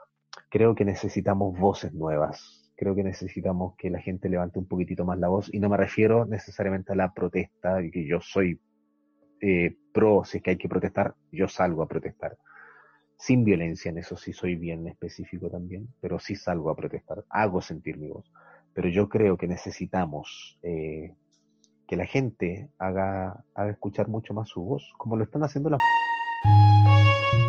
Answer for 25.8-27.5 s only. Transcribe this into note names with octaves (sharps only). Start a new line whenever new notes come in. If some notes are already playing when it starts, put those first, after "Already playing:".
Already playing: A#5
G#2 G#5
C#5
A#2